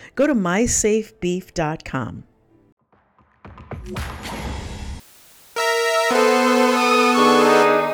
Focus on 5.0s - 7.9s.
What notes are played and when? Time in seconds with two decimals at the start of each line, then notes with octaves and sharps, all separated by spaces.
5.56 A#4 E5 A#5
6.11 B3 A4 C5
6.79 D#6
7.16 D#3 D4 G#4 C#6
7.45 D#4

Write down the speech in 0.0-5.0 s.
Go to mysafebeef.com.